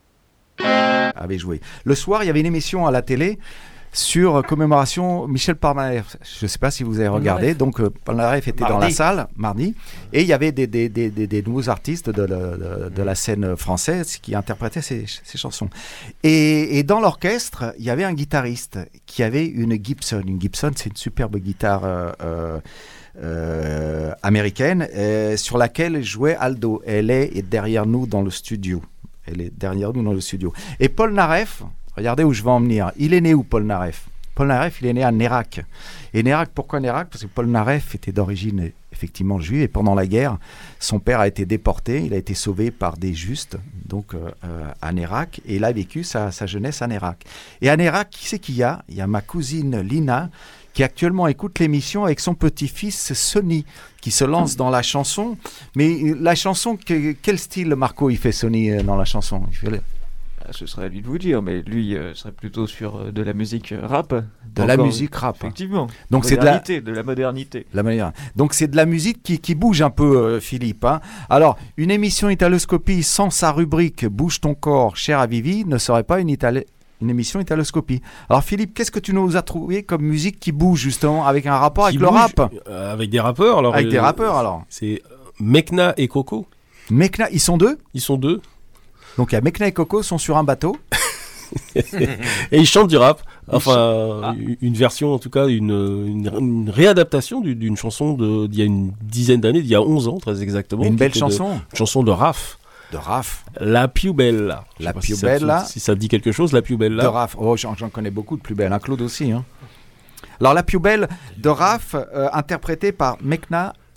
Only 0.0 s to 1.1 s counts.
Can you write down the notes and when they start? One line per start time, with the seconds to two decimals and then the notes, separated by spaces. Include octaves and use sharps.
0.60 A3 C4 F#4 D#5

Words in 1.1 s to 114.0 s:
avait joué. Le soir, il y avait une émission à la télé sur commémoration Michel Polnareff. Je ne sais pas si vous avez regardé. Donc euh, Polnareff était dans la salle mardi et il y avait des, des, des, des- des nouveaux artistes de, la- de- de la scène française qui interprétaient ces, ces chansons. Et, et dans l'orchestre, il y avait un guitariste qui avait une Gibson. Une Gibson, c'est une superbe guitare. euh, euh, euh, américaine euh, sur laquelle jouait Aldo. Elle est derrière nous dans le studio. Elle est derrière nous dans le studio. Et Paul Naref, regardez où je vais en venir. Il est né où, Paul Naref? Paul Naref, il est né à Nérac. Et Nérac, pourquoi Nérac? Parce que Paul Naref était d'origine effectivement juive et pendant la guerre, son père a été déporté, il a été sauvé par des justes, donc euh, euh, à Nérac, et il a vécu sa, jeunesse à Nérac. Et à Nérac, qui c'est qu'il y a? Il y a ma cousine Lina qui actuellement écoute l'émission avec son petit-fils Sonny, qui se lance dans la chanson. Mais la chanson, que- quel style Marco il fait Sonny euh, dans la chanson? Ce serait à lui de vous dire, mais lui euh, serait plutôt sur euh, de la musique euh, rap. De la musique rap. Effectivement. Donc c'est de la Modernité, de la modernité. La manière. Donc c'est de la musique qui, qui bouge un peu, euh, Philippe. hein. Alors, une émission Italoscopie sans sa rubrique Bouge ton corps, cher à Vivi, ne serait pas une, Itali- une émission Italoscopie. Alors, Philippe, qu'est-ce que tu nous as trouvé comme musique qui bouge, justement, avec un rapport avec le rap? euh, Avec des rappeurs alors. Avec des rappeurs, alors. C'est Mekna et Coco. Mekna, ils sont deux? Ils sont deux. Donc, il y a Mekna et Coco sont sur un bateau. et ils chantent du rap. Enfin, chantent- une- une version, en tout cas, une, une, une réadaptation du- d'une chanson de- d'il y a une dizaine d'années, d'il y a 11 ans, très exactement. Une belle de- chanson. Une chanson de Raf. De Raf. La più bella. La più si ça te- bella. Si ça te dit quelque chose, la più bella. De Raph. Oh, j'en connais beaucoup de plus belles. Un Claude aussi. hein. Alors, la plus belle de Raph, euh, interprétée par Mekna